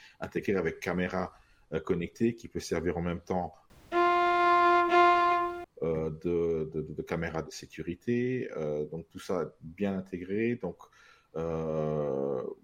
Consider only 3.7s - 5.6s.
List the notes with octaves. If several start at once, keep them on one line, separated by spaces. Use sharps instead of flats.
F4
F4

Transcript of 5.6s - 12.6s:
de, de, caméras de sécurité, euh, donc tout ça bien intégré. Donc euh,